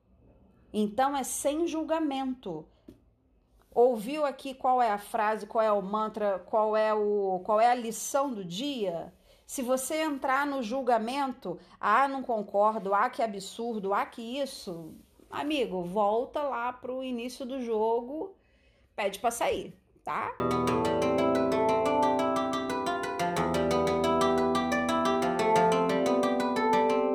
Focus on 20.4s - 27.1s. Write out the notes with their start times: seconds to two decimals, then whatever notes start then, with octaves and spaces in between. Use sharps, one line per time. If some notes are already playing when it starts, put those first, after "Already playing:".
Already playing: E2 B2 G3
20.51 B3
20.67 A2
20.85 G3
21.02 C4
21.18 E4
21.35 B4
21.52 A3
21.69 C4
21.85 D4
22.02 G4
22.19 E4
22.36 G4
22.53 G4
22.69 B4
22.86 F4
23.03 B4
23.19 F3
23.36 E2
23.54 G3
23.71 B3
23.87 B3
24.04 E4
24.21 G4
24.38 B4
24.55 G4
24.72 D5
24.89 E4
25.05 G4
25.22 F3
25.39 A3
25.56 F3
25.72 C4
25.89 G3
26.06 B3
26.23 G4
26.40 B4
26.56 A4
26.73 G3
26.89 C4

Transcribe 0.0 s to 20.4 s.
Então é sem julgamento. Ouviu aqui qual é a frase, qual é o mantra, qual é o qual é a lição do dia? Se você entrar no julgamento, ah, não concordo, ah, que absurdo, ah, que isso, amigo, volta lá pro início do jogo, pede para sair tá?